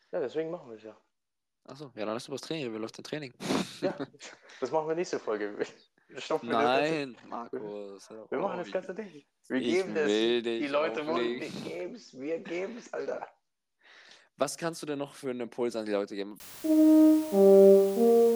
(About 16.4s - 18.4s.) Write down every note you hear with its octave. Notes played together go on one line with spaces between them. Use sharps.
D#4
G3
A#3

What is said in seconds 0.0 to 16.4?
Ja, deswegen machen wir es ja. Achso, ja, dann lass über das Training reden. Wie läuft dein Training? Ja, das machen wir nächste Folge. Stoppen Nein, Markus. Wir auf. machen das ganze Ding. Wir Ich geben das. Die Leute wollen, wir aufregen. geben's, wir geben's, Alter. Was kannst du denn noch für einen Impuls an die Leute geben?